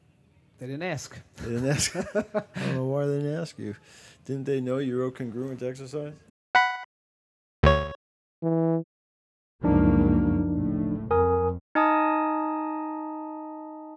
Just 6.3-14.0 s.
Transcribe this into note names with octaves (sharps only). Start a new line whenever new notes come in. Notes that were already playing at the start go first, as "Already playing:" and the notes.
F#5 B5
D2 C#5
E3
C#2 F#2 F3 A#3 D4 D#4
F#1 A2
F2 A#4 G#5 D#6
D#4 D#5 G#5 A5 D#6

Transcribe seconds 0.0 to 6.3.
they didn't ask. They didn't ask. I don't know why they didn't ask you. Didn't they know you wrote congruent exercise?